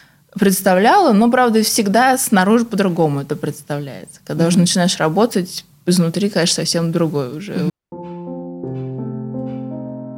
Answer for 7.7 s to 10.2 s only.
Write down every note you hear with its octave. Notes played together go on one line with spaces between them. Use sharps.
F3
C4
C3
A3
C4
D#4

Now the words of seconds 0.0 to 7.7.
представляла, но, правда, всегда снаружи по-другому это представляется. Когда mm-hmm. уже начинаешь работать, изнутри, конечно, совсем другое уже mm-hmm.